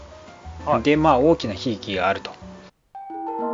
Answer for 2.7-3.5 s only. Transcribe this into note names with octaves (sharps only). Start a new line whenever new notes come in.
G5
E4 G#4
A#4 A5
A#3 B3 D#5 C6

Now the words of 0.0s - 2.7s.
はいで、まあ、大きな悲劇があると。